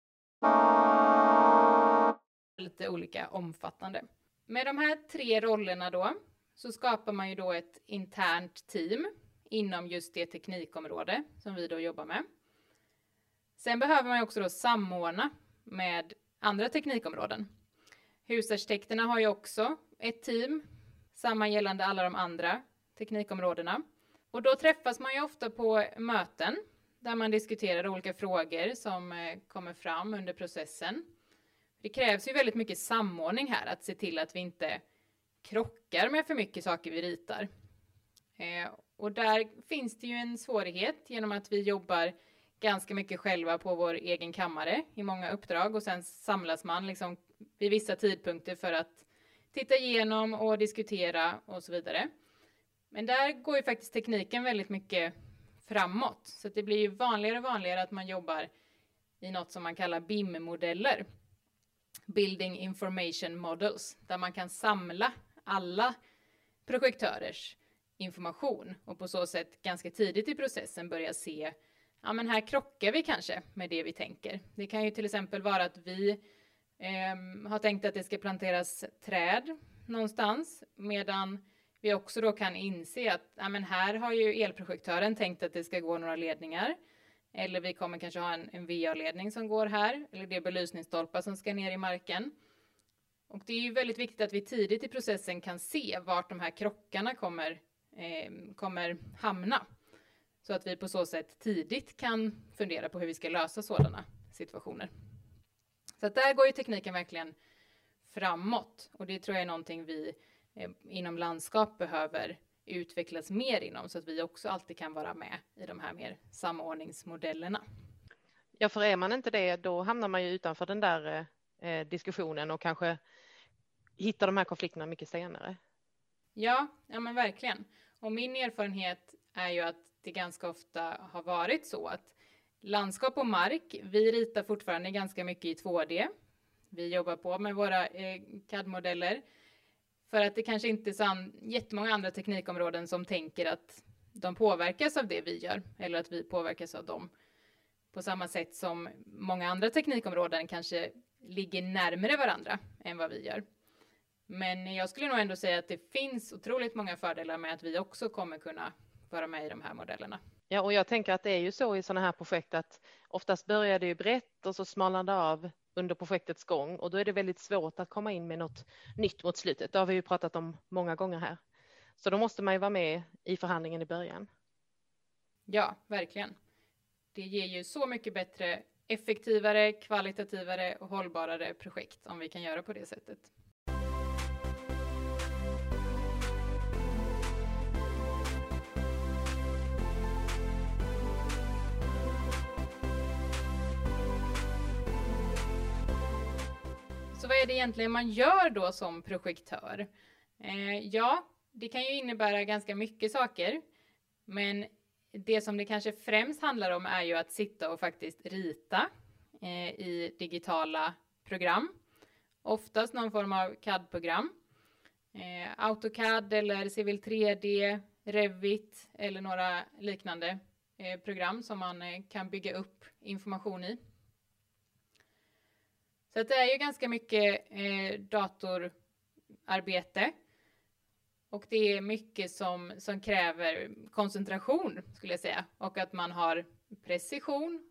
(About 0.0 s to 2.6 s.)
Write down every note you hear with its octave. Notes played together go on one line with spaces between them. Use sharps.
A3 A#3 C#4 D#4 A#4